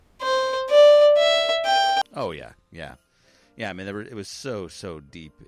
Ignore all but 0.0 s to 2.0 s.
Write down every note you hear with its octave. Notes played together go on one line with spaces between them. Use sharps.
C5
D5
E5
G5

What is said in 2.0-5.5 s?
oh yeah, yeah, yeah. I mean, there were, it was so so deep